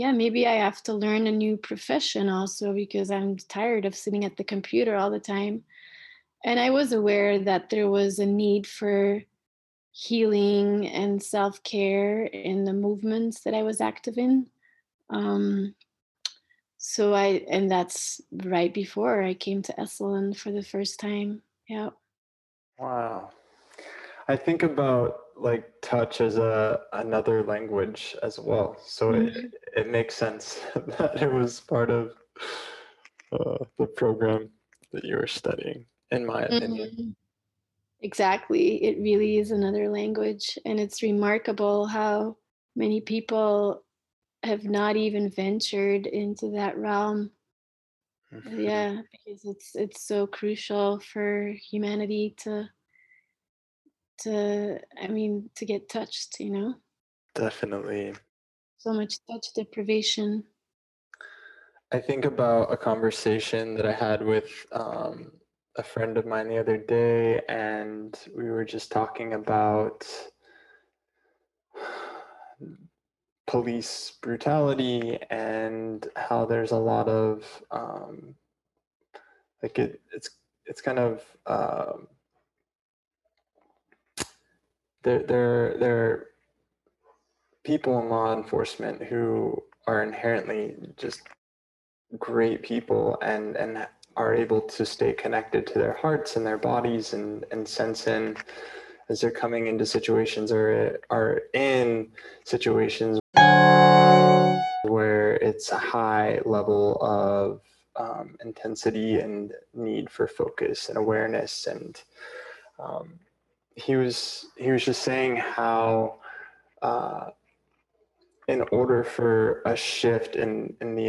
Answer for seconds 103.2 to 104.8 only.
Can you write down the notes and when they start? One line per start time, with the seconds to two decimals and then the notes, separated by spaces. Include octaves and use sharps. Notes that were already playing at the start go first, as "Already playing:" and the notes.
103.37 D3 F#3 C5 F#5 G#5